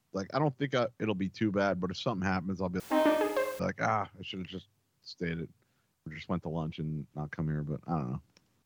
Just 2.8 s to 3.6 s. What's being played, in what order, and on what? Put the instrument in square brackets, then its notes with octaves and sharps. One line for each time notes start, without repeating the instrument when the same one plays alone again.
[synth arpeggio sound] C4 [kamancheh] D#4
[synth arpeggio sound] D4
G#4
C5